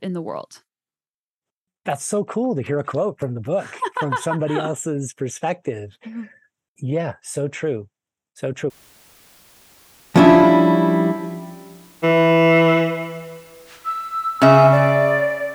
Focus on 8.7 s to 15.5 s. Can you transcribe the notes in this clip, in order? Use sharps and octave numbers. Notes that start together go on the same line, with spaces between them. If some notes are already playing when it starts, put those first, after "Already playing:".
F3 G3 C#4 D4 E4
E3
E6
C#3 E5 G#5
D5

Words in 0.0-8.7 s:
in the world. That's so cool to hear a quote from the book from somebody else's perspective. Mm-hmm. Yeah, so true. So true.